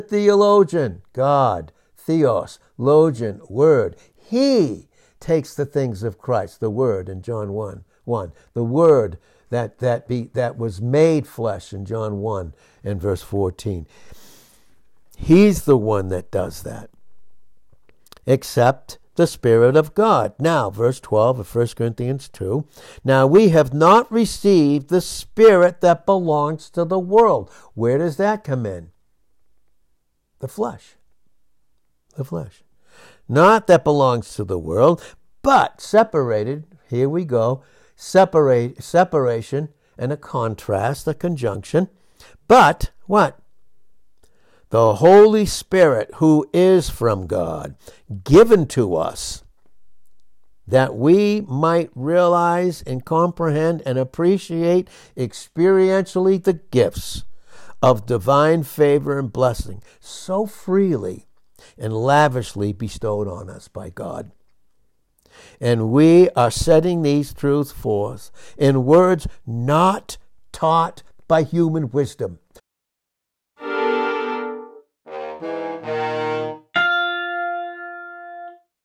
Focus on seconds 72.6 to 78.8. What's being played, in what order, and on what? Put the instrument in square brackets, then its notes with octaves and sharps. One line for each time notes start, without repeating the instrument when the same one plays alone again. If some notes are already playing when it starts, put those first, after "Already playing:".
[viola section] B3 D4 G4 A4 A#4
[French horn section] D#2
[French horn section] G#2 [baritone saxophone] E3
[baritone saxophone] A#2 [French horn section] D#3
[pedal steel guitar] F4 F5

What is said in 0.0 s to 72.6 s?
theologian, God theos, logian, word. He takes the things of Christ, the word in John 1, 1. The word that, that, be, that was made flesh in John 1 and verse 14. He's the one that does that. Except the Spirit of God. Now, verse 12 of 1 Corinthians 2. Now, we have not received the Spirit that belongs to the world. Where does that come in? The flesh. The flesh. Not that belongs to the world, but separated. Here we go. Separate, separation and a contrast, a conjunction. But what? the Holy Spirit who is from God, given to us, that we might realize and comprehend and appreciate experientially the gifts of divine favor and blessing so freely and lavishly bestowed on us by God. And we are setting these truths forth in words not taught by human wisdom,